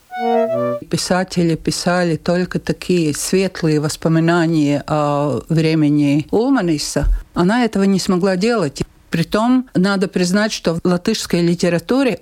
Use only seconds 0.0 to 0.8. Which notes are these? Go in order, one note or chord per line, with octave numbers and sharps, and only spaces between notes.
F#5
A#3
E5
B2 E5
D5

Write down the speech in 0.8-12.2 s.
писатели писали только такие светлые воспоминания о времени Улманиса, она этого не смогла делать. Притом, надо признать, что в латышской литературе